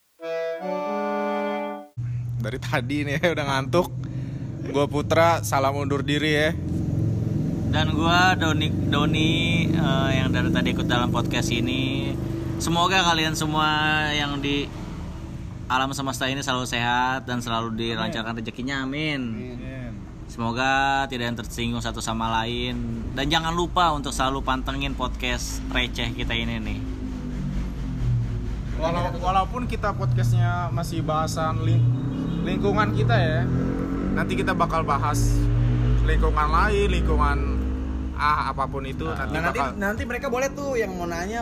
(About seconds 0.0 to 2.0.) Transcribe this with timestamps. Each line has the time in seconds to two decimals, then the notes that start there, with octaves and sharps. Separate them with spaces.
0.22 E4 B4
0.60 F#3 D4 F#5
0.84 G#3